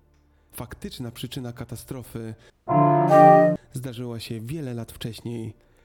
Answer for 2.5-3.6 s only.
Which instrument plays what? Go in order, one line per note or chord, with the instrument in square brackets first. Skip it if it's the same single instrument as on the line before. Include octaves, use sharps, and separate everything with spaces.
[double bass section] D3 F3 [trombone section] F#3 E4 F4
[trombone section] G4 [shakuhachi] D#5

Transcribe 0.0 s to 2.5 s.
Faktyczna przyczyna katastrofy